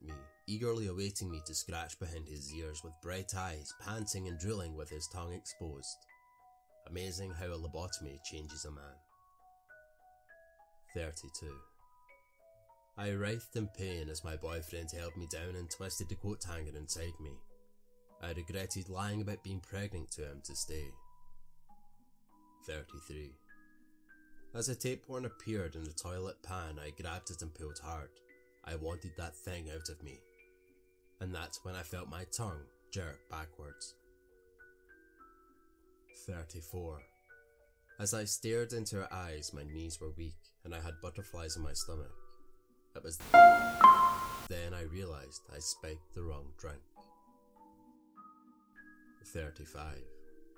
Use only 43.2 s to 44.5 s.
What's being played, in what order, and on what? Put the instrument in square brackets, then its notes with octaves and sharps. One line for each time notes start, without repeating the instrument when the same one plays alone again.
[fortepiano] F5
[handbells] C6 E6